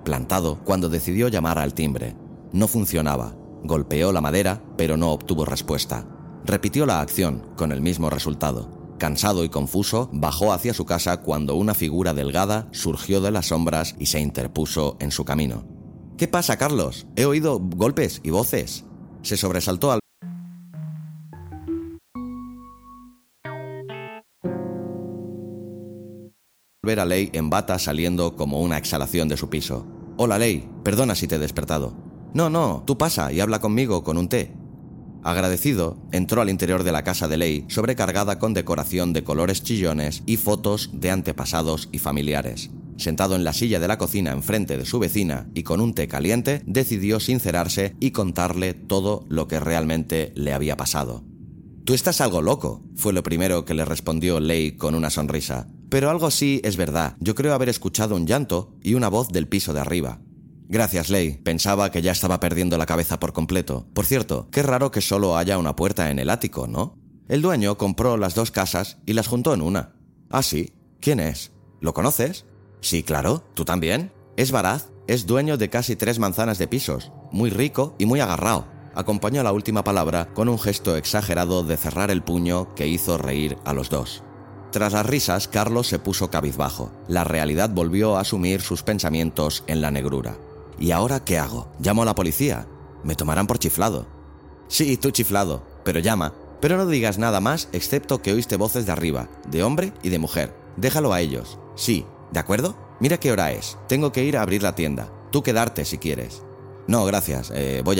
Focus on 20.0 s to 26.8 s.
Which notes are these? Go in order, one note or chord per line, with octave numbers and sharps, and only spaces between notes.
F3
D#3
F2
D#2
E4
G1 B3 C#6
C3 D#4
A3 G#4 A4
G#2 C3 F3 F#3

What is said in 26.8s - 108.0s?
ver a Ley en bata saliendo como una exhalación de su piso. Hola, Ley, perdona si te he despertado. No, no, tú pasa y habla conmigo con un té. Agradecido, entró al interior de la casa de Ley, sobrecargada con decoración de colores chillones y fotos de antepasados y familiares. Sentado en la silla de la cocina enfrente de su vecina y con un té caliente, decidió sincerarse y contarle todo lo que realmente le había pasado. Tú estás algo loco, fue lo primero que le respondió Ley con una sonrisa. Pero algo sí es verdad. Yo creo haber escuchado un llanto y una voz del piso de arriba. Gracias, Ley. Pensaba que ya estaba perdiendo la cabeza por completo. Por cierto, qué raro que solo haya una puerta en el ático, ¿no? El dueño compró las dos casas y las juntó en una. Ah, sí. ¿Quién es? ¿Lo conoces? Sí, claro. ¿Tú también? Es Baraz. Es dueño de casi tres manzanas de pisos. Muy rico y muy agarrado. Acompañó la última palabra con un gesto exagerado de cerrar el puño que hizo reír a los dos. Tras las risas, Carlos se puso cabizbajo. La realidad volvió a asumir sus pensamientos en la negrura. ¿Y ahora qué hago? ¿Llamo a la policía? Me tomarán por chiflado. Sí, tú chiflado, pero llama. Pero no digas nada más excepto que oíste voces de arriba, de hombre y de mujer. Déjalo a ellos. Sí, ¿de acuerdo? Mira qué hora es. Tengo que ir a abrir la tienda. Tú quedarte si quieres. No, gracias. Eh, voy